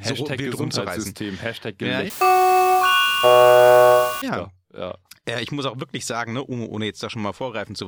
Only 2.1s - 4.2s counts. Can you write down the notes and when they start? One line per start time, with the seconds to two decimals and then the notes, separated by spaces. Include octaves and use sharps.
2.21 F#4 D6
2.81 C#6 F#6 F7
3.24 B2